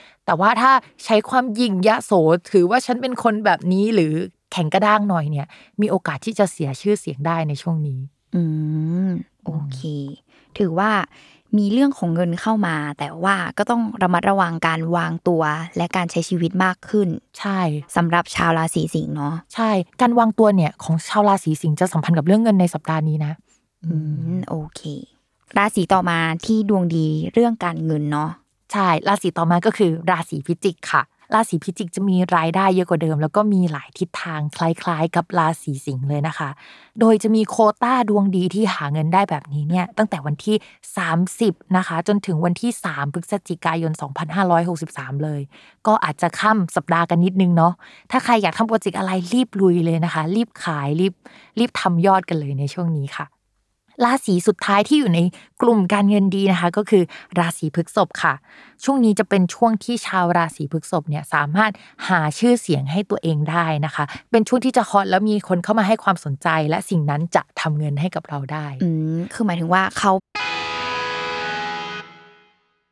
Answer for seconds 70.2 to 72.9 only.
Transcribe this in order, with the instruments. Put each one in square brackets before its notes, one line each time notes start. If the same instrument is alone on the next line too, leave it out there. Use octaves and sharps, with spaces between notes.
[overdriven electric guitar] G#4 B4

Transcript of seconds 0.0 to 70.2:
แต่ว่าถ้าใช้ความยิ่งยะโสถือว่าฉันเป็นคนแบบนี้หรือแข็งกระด้างหน่อยเนี่ยมีโอกาสที่จะเสียชื่อเสียงได้ในช่วงนี้อืมโอเคถือว่ามีเรื่องของเงินเข้ามา แต่ว่าก็ต้องระมัดระวังการวางตัวและการใช้ชีวิตมากขึ้นใช่สำหรับชาวราศีสิงห์เนาะใช่การวางตัวเนี่ยของชาวราศีสิงห์จะสัมพันธ์กับเรื่องเงินในสัปดาห์นี้นะอืมโอเคราศีต่อมาที่ดวงดีเรื่องการเงินเนาะใช่ ราศีต่อมาก็คือราศีพิจิกค่ะราศีพิจิกจะมีรายได้เยอะกว่าเดิม แล้วก็มีหลายทิศทางคล้ายๆ กับราศีสิงห์เลยนะคะโดยจะมีโคต้าดวงดีที่หาเงินได้แบบนี้เนี่ยตั้งแต่วันที่ 30 นะคะ จนถึงวันที่ 3 พฤศจิกายน 2563 เลย ก็อาจจะข้ามสัปดาห์กันนิดนึงเนาะถ้าใครอยากทำโปรเจกต์อะไรรีบลุยเลยนะคะ รีบขายรีบรีบทำยอดกันเลยในช่วงนี้ค่ะราศีสุดท้ายที่อยู่ในกลุ่มการเงินดีนะคะ ก็คือราศีพฤษภค่ะช่วงนี้จะเป็นช่วงที่ชาวราศีพฤษภเนี่ยสามารถหาชื่อเสียงให้ตัวเองได้นะคะ เป็นช่วงที่จะฮอตแล้วมีคนเข้ามาให้ความสนใจ และสิ่งนั้นจะทำเงินให้กับเราได้อืมคือหมายถึงว่าเขา